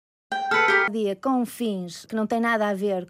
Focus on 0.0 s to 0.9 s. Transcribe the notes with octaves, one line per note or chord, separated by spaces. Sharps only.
G5
A4 B4 F6 B6 C#7
G4 G#4 A#4 B6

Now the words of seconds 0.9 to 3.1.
dia com fins que não têm nada a ver